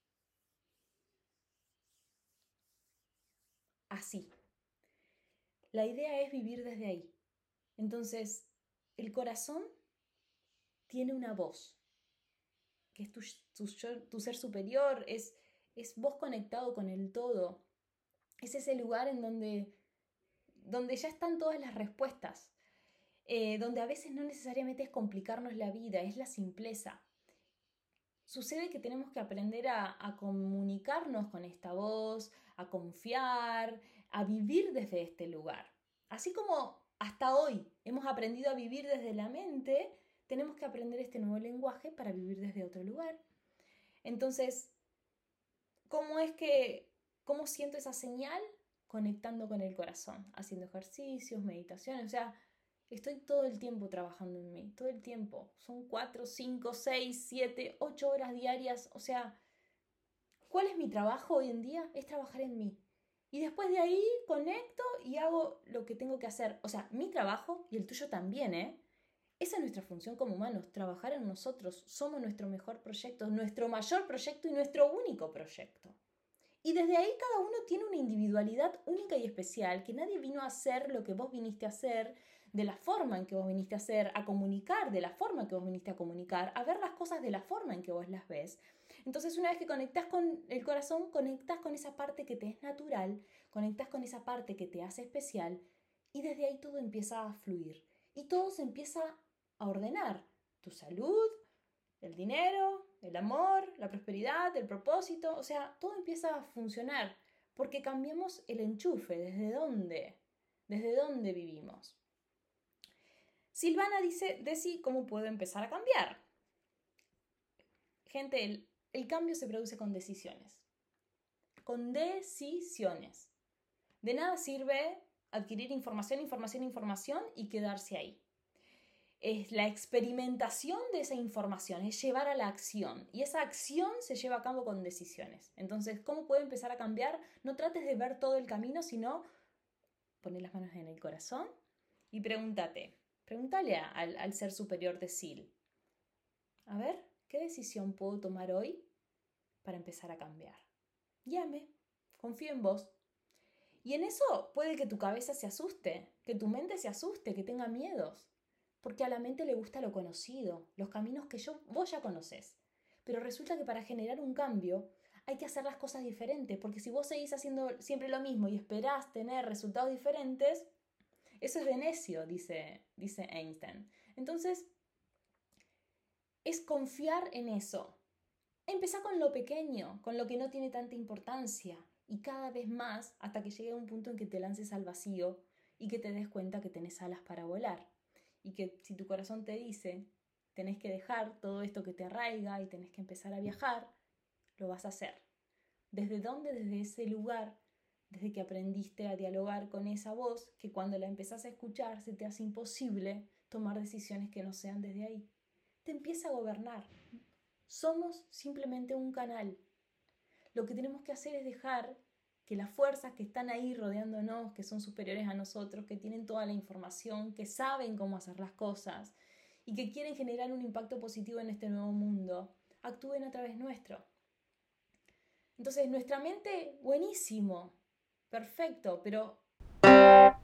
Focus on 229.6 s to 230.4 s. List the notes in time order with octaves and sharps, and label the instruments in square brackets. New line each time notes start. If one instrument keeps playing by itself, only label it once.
[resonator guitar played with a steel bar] G3 C4